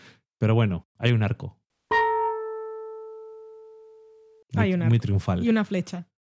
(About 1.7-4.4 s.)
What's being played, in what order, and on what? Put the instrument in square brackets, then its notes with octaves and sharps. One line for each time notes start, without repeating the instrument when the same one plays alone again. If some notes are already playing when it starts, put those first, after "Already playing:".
[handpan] A4 [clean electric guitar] A#5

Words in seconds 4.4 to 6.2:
Muy, Hay un muy arco. triunfal. Y una flecha.